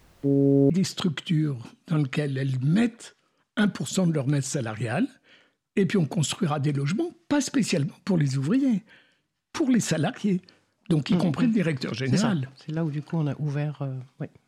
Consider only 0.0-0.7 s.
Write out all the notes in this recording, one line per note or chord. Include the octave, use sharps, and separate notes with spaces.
C#3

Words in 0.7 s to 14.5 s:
des structures dans lesquelles elles mettent 1% de leur masse salariale, et puis on construira des logements, pas spécialement pour les ouvriers, pour les salariés, donc y mm. compris le directeur général. C'est là où du coup on a ouvert... Euh,